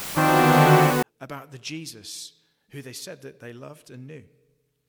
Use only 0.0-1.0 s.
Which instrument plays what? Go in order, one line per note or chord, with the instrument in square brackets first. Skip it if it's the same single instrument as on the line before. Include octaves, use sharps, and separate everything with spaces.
[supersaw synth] D3 B3 F#4 [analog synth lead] D#3 [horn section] F3 C4 D4